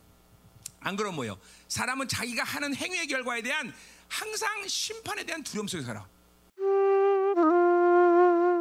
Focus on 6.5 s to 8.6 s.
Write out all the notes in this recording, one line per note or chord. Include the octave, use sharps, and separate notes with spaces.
G4
F4
D#4
F4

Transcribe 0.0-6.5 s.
안 그럼 뭐요? 사람은 자기가 하는 행위의 결과에 대한 항상 심판에 대한 두려움 속에 살아.